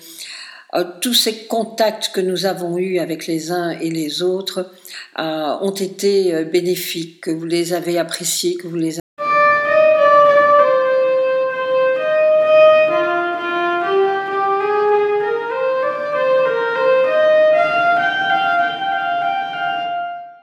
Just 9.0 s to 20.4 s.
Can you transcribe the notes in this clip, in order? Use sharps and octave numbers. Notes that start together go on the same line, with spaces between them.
D5
D#5
D5
D5
C5
C5
D#5
D#5
F4
F4
G4
G4
G#4
G#4
A#4
C5
D5
C5
A#4
C5
D#5
F5
G5
F5
G5
F5
G5
F5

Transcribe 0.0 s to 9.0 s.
euh, tous ces contacts que nous avons eus avec les uns et les autres ont été bénéfiques, que vous les avez appréciés, que vous les